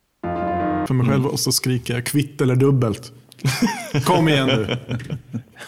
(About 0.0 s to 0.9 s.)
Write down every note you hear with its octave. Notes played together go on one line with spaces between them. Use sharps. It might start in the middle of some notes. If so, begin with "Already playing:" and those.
F2 F4
F4
F#1
F4
D#3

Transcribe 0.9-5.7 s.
för mig själv och så skriker jag kvitt eller dubbelt. Kom igen nu.